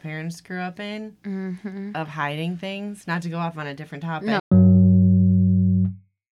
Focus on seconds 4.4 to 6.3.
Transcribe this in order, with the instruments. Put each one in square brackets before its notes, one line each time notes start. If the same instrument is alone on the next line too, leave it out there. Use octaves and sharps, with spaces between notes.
[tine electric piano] G2 F#3